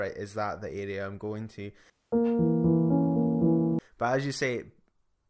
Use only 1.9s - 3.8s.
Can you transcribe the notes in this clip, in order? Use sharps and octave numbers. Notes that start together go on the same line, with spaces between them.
A#3
E3
E3
C#4
A#3
E3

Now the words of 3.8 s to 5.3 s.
But as you say,